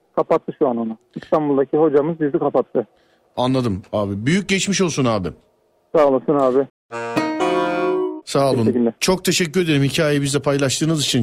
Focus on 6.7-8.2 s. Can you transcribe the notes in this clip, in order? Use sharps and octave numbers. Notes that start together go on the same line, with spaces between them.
A#2
D#4
D2 F3 F#4 B5 C#6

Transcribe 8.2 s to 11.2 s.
Sağ olun. Teşekkürler. Çok teşekkür ederim hikayeyi bizle paylaştığınız için.